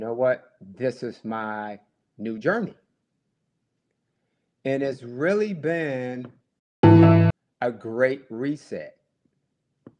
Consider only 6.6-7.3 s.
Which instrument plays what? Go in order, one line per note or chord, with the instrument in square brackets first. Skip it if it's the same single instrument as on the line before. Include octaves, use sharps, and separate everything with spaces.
[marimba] G#2 [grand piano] E3
[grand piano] E4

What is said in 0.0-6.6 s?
know what? This is my new journey. And it's really been